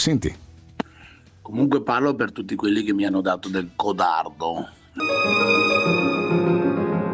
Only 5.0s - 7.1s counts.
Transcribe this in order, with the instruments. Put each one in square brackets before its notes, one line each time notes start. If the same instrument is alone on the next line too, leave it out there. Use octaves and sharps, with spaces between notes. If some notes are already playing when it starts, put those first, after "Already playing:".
Already playing: [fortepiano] D#4 A#4 [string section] D#6
[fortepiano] C#5
G#3
A#4
D#4
C#5
F3
C#4
G#3
F3
F3
C#4
G#3
F3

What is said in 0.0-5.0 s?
Senti. Comunque parlo per tutti quelli che mi hanno dato del codardo.